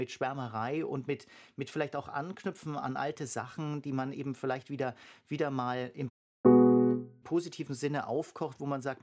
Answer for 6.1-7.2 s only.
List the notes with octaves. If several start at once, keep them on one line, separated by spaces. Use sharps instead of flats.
B2 G#3 B3 F#4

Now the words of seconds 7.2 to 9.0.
positiven Sinne aufkocht, wo man sagt,